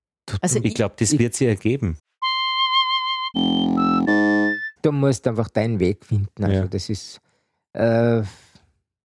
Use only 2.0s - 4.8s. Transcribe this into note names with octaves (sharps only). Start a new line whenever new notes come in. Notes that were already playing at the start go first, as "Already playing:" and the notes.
C6
F1 G7
E6
G#2 A6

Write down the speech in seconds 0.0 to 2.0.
Also ich glaube, das wird sie ergeben.